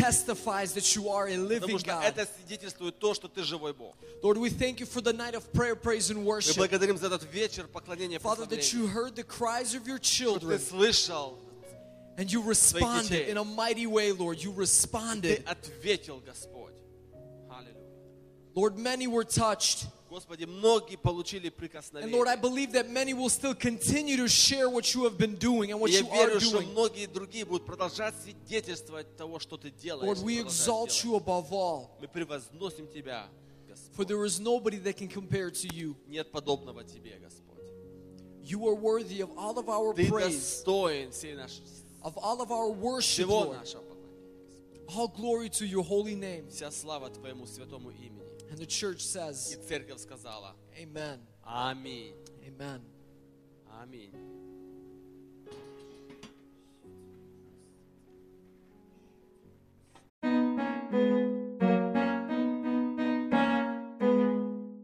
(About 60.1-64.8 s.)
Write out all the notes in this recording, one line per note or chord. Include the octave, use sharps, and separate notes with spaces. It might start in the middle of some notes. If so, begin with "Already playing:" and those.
B3 D#4
A#3 C#4
G#3 B3
F#3 A#3
A#3 C#4
B3 D#4
B3 D#4
B3 D#4
A#3 C#4
G#3 B3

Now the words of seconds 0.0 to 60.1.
testifies that you are a living Потому что God. это свидетельствует то, что Ты живой Бог. Lord, we thank you for the night of prayer, praise, and Мы worship. благодарим за этот вечер поклонения Father, that you прославления. heard the cries of your Что Ты children слышал, and you responded детей. in a mighty way, Lord. You Ты responded. ответил, Господь. Аллилуйя. Lord, many were touched. Господи, многие получили And Lord, I прикосновение. believe that many will still continue to share what you have been doing and what И я you are верю, что doing. многие другие будут продолжать свидетельствовать того, что Ты делаешь. Lord, и we продолжаешь exalt делать. you above all, Мы превозносим Тебя, Господь. for there is nobody that can compare to you. Нет подобного Тебе, Господь. You are worthy of all of our Ты praise, достоин всей нашей, of all of our worship, всего Lord. нашего поклонения. All glory to your holy name. Вся слава Твоему святому имени. And the church И says, церковь сказала, Amen. Аминь. Amen. Аминь.